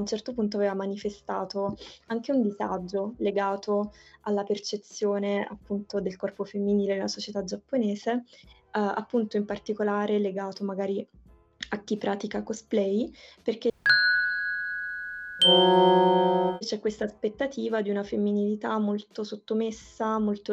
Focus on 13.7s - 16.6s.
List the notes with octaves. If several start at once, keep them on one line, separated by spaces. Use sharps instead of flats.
F#6 G#6
F3 F#3 G7